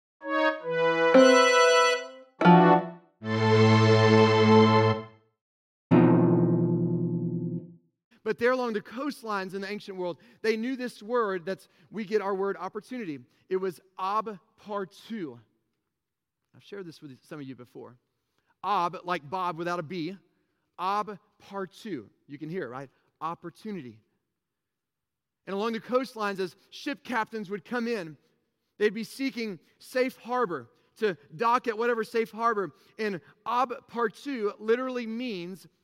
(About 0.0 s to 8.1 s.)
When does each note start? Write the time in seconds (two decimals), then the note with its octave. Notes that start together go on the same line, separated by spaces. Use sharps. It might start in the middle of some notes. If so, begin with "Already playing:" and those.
0.23 D#4 C#5
0.63 E3 B4
1.14 C4 B4 E5 F#6
2.41 E3 F3 D4 E4 F#4
3.20 A2 A4 C6
5.91 B2 E3 F3 C4 D#4